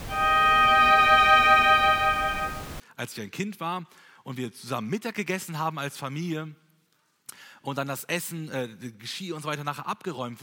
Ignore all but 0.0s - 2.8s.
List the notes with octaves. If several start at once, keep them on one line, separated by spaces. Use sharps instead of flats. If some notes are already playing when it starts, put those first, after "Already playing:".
D#5 G5